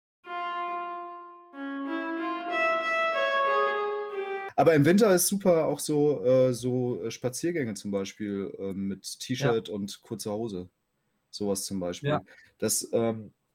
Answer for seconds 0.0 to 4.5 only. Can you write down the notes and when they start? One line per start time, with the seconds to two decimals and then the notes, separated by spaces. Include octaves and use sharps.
0.26 F4
1.54 C#4
1.87 E4
2.18 F4
2.50 E5
2.82 E5
3.14 C#5
3.47 G#4
4.11 G4